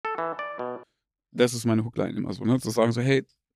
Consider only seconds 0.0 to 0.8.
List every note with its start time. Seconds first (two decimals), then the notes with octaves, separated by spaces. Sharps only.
0.05 A4
0.18 E3
0.39 D5
0.59 B2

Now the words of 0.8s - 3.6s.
Das ist meine Hookline immer so, ne? Zu sagen so, hey,